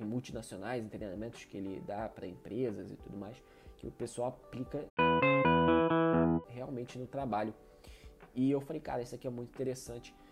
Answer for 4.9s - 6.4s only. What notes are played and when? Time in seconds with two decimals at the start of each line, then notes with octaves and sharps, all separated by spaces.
4.99 E2 B4
5.22 C#3 C5
5.45 E2 B4
5.68 E3
5.90 E3
6.13 E2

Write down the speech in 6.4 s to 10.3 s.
realmente no trabalho. E eu falei, cara, isso aqui é muito interessante.